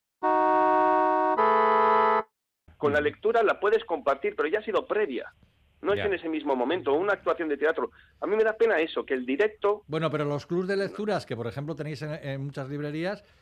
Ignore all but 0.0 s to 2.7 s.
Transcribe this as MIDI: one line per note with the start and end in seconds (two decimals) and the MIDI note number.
0.23 1.34 63
0.23 1.34 66
1.37 2.19 57
1.37 2.19 68
1.37 2.19 69
1.37 2.19 71
1.37 2.19 83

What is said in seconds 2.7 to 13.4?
Con la lectura la puedes compartir, pero ya ha sido previa. No es en ese mismo momento, una actuación de teatro. A mí me da pena eso, que el directo Bueno, pero los clubs de lecturas, que por ejemplo tenéis en, en muchas librerías,